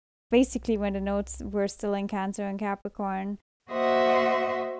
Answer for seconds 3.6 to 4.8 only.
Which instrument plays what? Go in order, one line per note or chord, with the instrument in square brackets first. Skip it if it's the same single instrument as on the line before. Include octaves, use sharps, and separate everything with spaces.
[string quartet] A#3 F#4 C5 D#5 E5 F#5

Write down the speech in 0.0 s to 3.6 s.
basically when the nodes were still in Cancer and Capricorn,